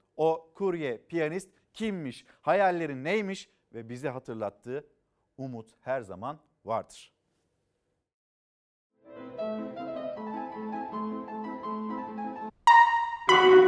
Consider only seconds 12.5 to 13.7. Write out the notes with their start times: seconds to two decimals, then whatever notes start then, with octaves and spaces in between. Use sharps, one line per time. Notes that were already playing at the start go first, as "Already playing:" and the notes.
12.67 A#5
13.29 F#4 B5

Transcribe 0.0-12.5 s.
o kurye piyanist kimmiş, hayalleri neymiş ve bize hatırlattığı umut her zaman vardır.